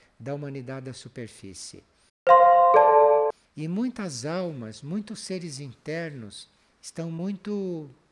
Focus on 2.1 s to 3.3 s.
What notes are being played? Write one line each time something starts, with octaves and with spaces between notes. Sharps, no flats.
C5 F5 C6
A4 D5 A5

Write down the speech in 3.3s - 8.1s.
E muitas almas, muitos seres internos estão muito